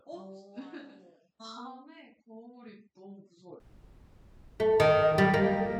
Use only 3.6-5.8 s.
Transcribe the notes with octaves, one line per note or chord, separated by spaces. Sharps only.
A3
D#3
G3
A#3